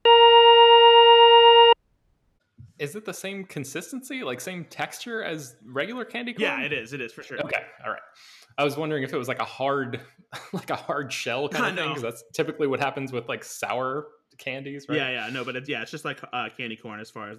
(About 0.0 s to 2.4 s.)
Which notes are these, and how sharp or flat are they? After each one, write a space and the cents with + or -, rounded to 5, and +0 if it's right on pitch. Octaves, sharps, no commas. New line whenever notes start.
A#4 +0 A#5 +15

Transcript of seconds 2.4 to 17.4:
Is it the same consistency, like same texture as regular candy corn? Yeah, it is. It is for sure. Okay, all right. I was wondering if it was like a hard, like a hard shell kind of thing, because that's typically what happens with like sour candies, right? Yeah, yeah, no, but it's yeah, it's just like uh, candy corn as far as